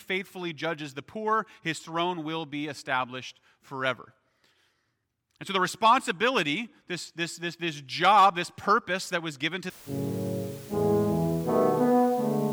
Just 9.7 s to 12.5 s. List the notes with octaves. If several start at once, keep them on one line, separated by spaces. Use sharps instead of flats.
F#2 A2 C#3
E2 A2 G#3
E2 E3
B2 D#3 G3 A3 B3
B3
D3 G#3 A3